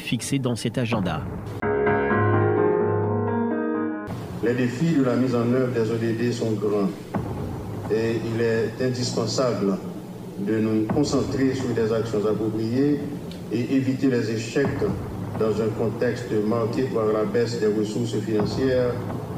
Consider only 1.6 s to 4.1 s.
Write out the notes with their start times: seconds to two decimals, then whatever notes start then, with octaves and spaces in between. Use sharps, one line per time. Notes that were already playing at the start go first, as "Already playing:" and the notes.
1.62 C#2 G#4
1.74 F#4
1.86 C#2
1.98 F#4
2.10 G#2 F4
2.25 F#4
2.33 D#3
2.41 G#4
2.56 F3 G#4
2.72 A#4
2.80 G#2
2.88 B4
3.03 A#3
3.27 A#3
3.51 D#4
3.74 G#3